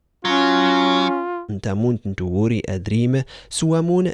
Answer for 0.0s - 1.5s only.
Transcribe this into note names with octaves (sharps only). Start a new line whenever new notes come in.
F#3 C#4 F4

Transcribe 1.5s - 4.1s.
نتامون تنتوري أدري القديم سوامون